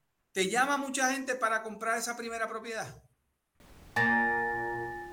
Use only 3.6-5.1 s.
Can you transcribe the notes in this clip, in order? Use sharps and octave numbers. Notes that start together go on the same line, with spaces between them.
A#2 G#5 A6 A#6